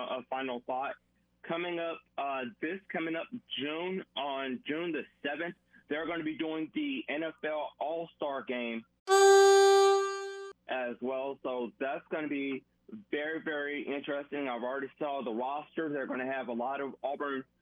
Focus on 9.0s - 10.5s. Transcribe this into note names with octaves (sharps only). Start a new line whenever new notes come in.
G4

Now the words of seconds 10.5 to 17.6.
as well. So that's going to be very very interesting. I've already saw the roster. They're going to have a lot of Auburn